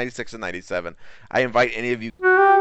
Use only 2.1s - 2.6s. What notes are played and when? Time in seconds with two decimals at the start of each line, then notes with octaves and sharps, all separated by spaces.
2.22 F#4
2.38 G4